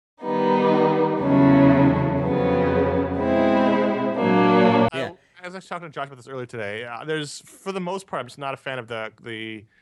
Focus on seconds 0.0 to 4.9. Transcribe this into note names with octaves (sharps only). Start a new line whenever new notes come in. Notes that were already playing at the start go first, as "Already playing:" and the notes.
D#3 G3 B3 D#4
E2 C#3 F#3 A3 C#4
F2 C#3 F#3 B3
B2 G#3 C4 E4
A#2 F#3 A#3 D4